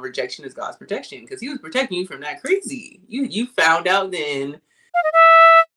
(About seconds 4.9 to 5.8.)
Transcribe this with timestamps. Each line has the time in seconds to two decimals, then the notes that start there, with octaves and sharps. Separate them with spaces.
4.94 F5
5.03 D#5
5.13 E5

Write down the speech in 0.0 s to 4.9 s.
Rejection is God's protection because He was protecting you from that crazy. You you found out then,